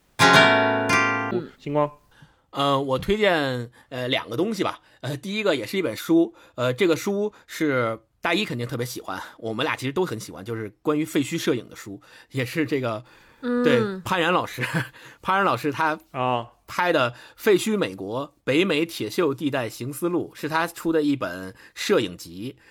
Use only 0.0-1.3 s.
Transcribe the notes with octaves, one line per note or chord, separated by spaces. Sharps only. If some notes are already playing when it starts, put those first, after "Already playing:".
C3 F3 G#3 C#4 F#4
A2 A3 B3 A#4
F4 G4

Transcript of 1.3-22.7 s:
嗯星光，呃，我推荐呃两个东西吧。呃，第一个也是一本书，呃，这个书是大一肯定特别喜欢，我们俩其实都很喜欢，就是关于废墟摄影的书，也是这个嗯，对潘然老师，潘然老师他啊，拍的《废墟美国：北美铁锈地带行思录》是他出的一本摄影集。